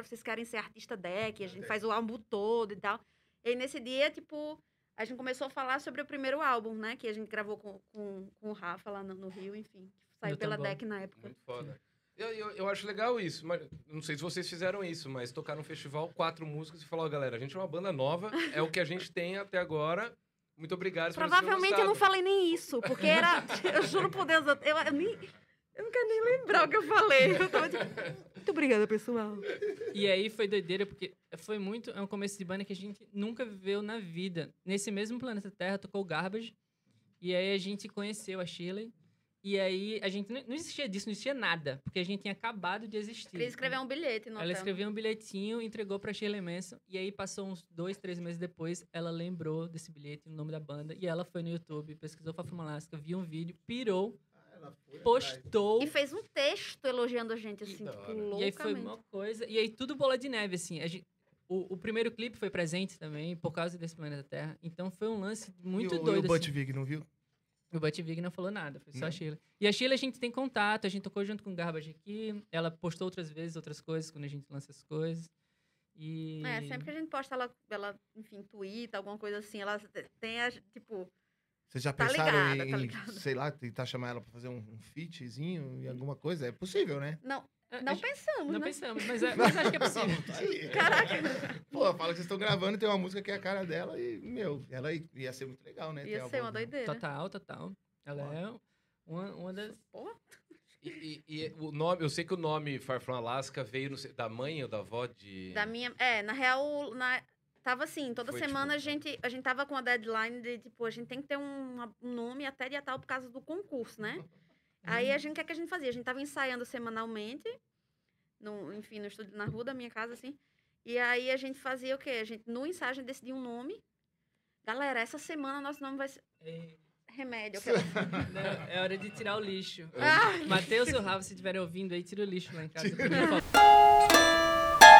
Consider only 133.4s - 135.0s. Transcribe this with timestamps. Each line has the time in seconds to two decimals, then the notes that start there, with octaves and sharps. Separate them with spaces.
133.54 G#4 F5
134.10 E4 D5
134.81 D#5 F5 G#5 A5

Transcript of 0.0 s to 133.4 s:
Vocês querem ser artista deck, a gente faz o álbum todo e tal. E nesse dia, tipo, a gente começou a falar sobre o primeiro álbum, né? Que a gente gravou com, com, com o Rafa lá no, no Rio, enfim. Que saiu No pela Tambor. deck na época. Muito foda. Eu, eu, eu acho legal isso, mas não sei se vocês fizeram isso, mas tocar num festival, quatro músicos e falar, ó, galera, a gente é uma banda nova, é o que a gente tem até agora. Muito obrigado. Provavelmente eu não gostado." falei nem isso, porque era. Eu juro por Deus, eu, eu, nem. Eu não quero nem lembrar o que eu falei. Eu tava tipo, muito obrigada, pessoal. E aí foi doideira, porque foi muito. É um começo de banda que a gente nunca viveu na vida. Nesse mesmo planeta Terra tocou o Garbage. E aí a gente conheceu a Shirley. E aí a gente. Não não existia disso, não existia nada. Porque a gente tinha acabado de existir. Queria escrever um bilhete no Ela escreveu um bilhetinho, entregou pra Shirley Manson. E aí passou uns dois, três meses depois, ela lembrou desse bilhete, o nome da banda. E ela foi no YouTube, pesquisou Fafuma Alaska, viu um vídeo, pirou, postou. E fez um texto elogiando a gente, assim, da tipo, loucamente. E aí foi uma coisa. E aí tudo bola de neve, assim. A gente- o, o primeiro clipe foi presente também, por causa desse planeta Terra. Então foi um lance muito e o, doido. E o Butch assim. Vig, não viu? O Butch Vig não falou nada, foi só Não. a Sheila. E a Sheila a gente tem contato, a gente tocou junto com o Garbage aqui. Ela postou outras vezes outras coisas quando a gente lança as coisas. E. É, sempre que a gente posta, ela, ela enfim, twitta, alguma coisa assim, ela tem, a, tipo... Vocês já Tá pensaram ligada, em, tá sei lá, tentar chamar ela pra fazer um, um featzinho e alguma coisa? É possível, né? Não, não a gente- pensamos, Não né? pensamos, mas, é- mas acho que é possível. Tá aí. Caraca, Pô, fala que vocês estão gravando e tem uma música que é a cara dela e, meu, ela ia ser muito legal, né? ter ia a ser uma dela. doideira. Total, total. Ela é uma, uma das. Porra. E, e- e o nome, eu sei que o nome Far From Alaska veio no- da mãe ou da avó de. Da minha. É, na real, na, tava assim, toda Foi, semana tipo, a gente, a gente tava com a deadline de, tipo, a gente tem que ter um, um nome até dia tal por causa do concurso, né? Aí a gente, o que, é que a gente fazia? A gente tava ensaiando semanalmente, no, enfim, no estúdio na rua da minha casa, assim. E aí a gente fazia o quê? A gente, no ensaio, a gente decidia um nome. Galera, essa semana nosso nome vai ser Remédio. não, é hora de tirar o lixo. Ah! Matheus e o Rafa, se estiverem ouvindo aí, tira o lixo lá em casa.